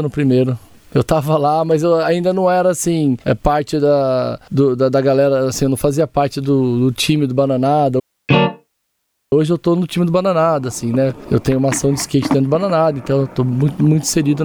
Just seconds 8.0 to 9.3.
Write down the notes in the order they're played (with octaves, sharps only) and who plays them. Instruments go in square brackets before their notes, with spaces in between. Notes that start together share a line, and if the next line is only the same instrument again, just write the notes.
[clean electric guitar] D3 F#3 A#3 D4